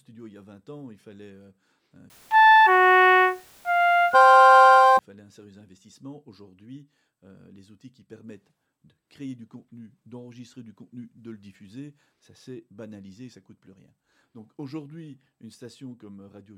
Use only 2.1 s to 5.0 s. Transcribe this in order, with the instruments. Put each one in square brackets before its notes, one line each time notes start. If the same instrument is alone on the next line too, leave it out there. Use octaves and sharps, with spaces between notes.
[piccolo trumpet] A5
F#4
F5
[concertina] C5 G5 [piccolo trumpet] F6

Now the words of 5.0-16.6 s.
fallait un sérieux investissement. Aujourd'hui, euh, les outils qui permettent de créer du contenu, d'enregistrer du contenu, de le diffuser, ça s'est banalisé, ça coûte plus rien. Donc aujourd'hui, une station comme Radio